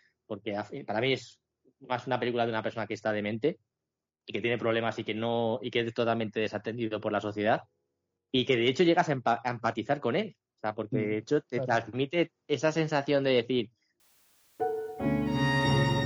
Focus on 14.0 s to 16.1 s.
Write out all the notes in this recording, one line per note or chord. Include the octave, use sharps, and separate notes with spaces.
A4 A#4 F#5
D2 B2 D3 C#4
C#3 A#5 A#6
D#1 C#2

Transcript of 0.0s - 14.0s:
Porque para mí es más una película de una persona que está demente y que tiene problemas y que no. y que es totalmente desatendido por la sociedad. Y que de hecho llegas a, empatizar con él. O sea, porque de mm, hecho te transmite esa sensación de decir,